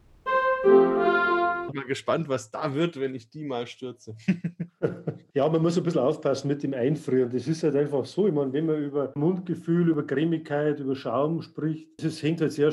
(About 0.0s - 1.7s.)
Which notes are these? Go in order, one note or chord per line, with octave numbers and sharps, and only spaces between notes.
C5
F3 A3 C4 G4
F4